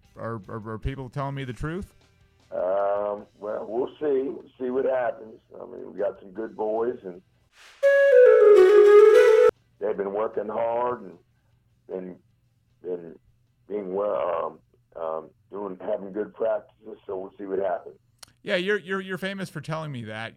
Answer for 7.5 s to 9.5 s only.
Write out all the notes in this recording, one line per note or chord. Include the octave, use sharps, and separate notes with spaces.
C#5
B4
A4
G#4
F#4
G#4
G#4
A4
B4
A4